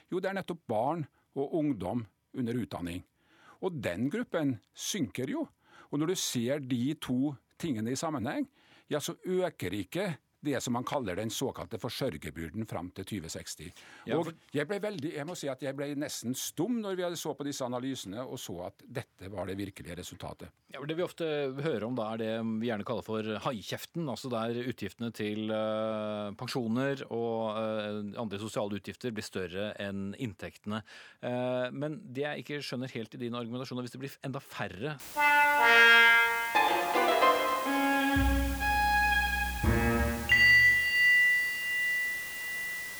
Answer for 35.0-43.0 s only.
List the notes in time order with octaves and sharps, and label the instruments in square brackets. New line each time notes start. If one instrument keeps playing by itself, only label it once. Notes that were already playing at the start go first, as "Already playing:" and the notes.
[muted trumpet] D4
A#3
[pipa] D3 G#5 A5
F3 F#3
B3 F4 G4 B4
A#3 E5
D4 C5 D#5 C6
[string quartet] C#4
[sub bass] B1
[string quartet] G#5
[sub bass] C#2 [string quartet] A#2
[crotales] B6 F7